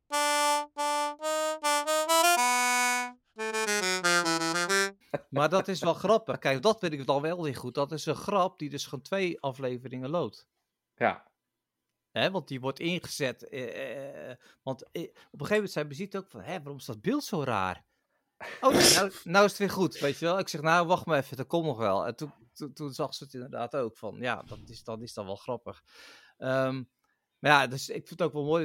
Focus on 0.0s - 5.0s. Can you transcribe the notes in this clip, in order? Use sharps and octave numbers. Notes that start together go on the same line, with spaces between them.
D4
D4
D#4
D4
D#4
E4
F4
B3
A3
A3
G#3
F#3
F3
E3
E3
F3
G3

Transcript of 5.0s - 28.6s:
maar dat is wel grappig. Kijk, dat vind ik dan wel weer goed. Dat is een grap die dus gewoon twee afleveringen loopt. Ja. Hè, want die wordt ingezet. Eh, eh, want eh, op een gegeven moment zijn beziet ook van... Hé, waarom is dat beeld zo raar? Oh, nou, nou is het weer goed, weet je wel. Ik zeg, nou, wacht maar even, dat komt nog wel. En toen, toen, toen zag ze het inderdaad ook van, ja, dat is, dat is dan wel grappig. Um, maar ja, dus ik vind het ook wel mooi.